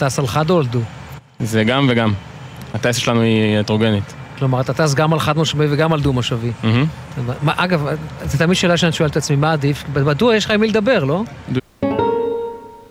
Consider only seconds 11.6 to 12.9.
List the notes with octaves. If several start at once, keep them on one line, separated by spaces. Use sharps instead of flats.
C#4
A3
A#4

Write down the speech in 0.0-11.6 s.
טס על חד או על דו? זה גם וגם. הטייסת שלנו היא הטרוגנית. כלומר, אתה טס גם על חד מושבי וגם על דו מושבי. מהמם. מה, אגב, זו תמיד שאלה שאני שואל את עצמי, מה עדיף? מדוע יש לך עם מי לדבר, לא? דו